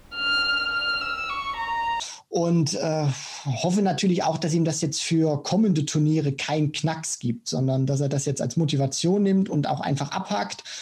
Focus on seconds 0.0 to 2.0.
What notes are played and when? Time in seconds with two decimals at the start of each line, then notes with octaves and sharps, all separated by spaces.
0.15 F6
0.73 F6
1.01 E6
1.30 C#6
1.58 A#5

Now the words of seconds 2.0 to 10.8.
und äh, hoffe natürlich auch, dass ihm das jetzt für kommende Turniere keinen Knacks gibt, sondern dass er das jetzt als Motivation nimmt und auch einfach abhakt.